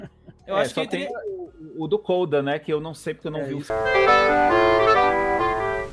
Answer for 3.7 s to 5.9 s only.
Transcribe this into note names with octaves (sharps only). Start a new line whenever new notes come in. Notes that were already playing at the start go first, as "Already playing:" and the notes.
Already playing: A2
C5
G4
G3 B3 A4
D4
A2 F4
G4
A4
G3 B3 G4
D4
E4
A2 F4
F4
G4